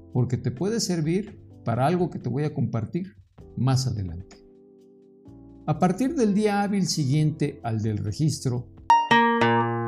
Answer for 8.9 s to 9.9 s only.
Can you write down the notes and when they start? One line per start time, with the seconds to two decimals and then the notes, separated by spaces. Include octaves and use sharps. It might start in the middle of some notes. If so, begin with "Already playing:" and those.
Already playing: A#5
9.11 A#3
9.41 A#2